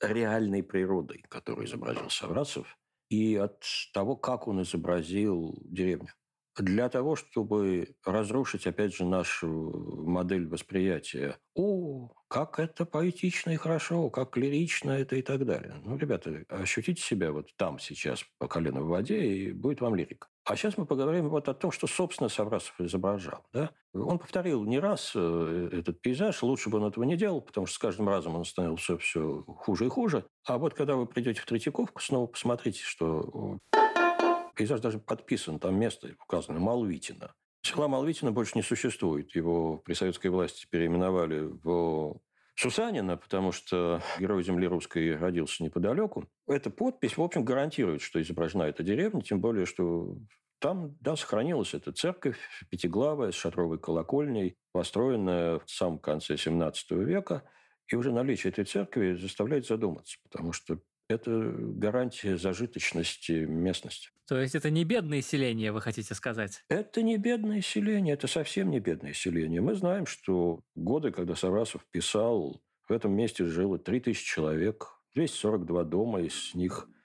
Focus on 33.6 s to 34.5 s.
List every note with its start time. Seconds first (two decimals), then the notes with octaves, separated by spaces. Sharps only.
33.73 A4
33.96 F4
34.19 F4